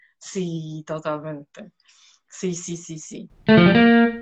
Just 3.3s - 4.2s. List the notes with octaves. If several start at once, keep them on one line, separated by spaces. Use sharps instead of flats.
A3
F3
G3
A#3